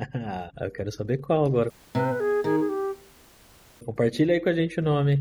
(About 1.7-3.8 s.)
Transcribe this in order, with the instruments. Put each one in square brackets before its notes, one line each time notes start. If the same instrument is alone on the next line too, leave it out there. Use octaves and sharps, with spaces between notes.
[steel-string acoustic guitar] C3 [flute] B4
[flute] C5
B4
G#4
[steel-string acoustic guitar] D#3 [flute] G#4
[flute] G#4
G4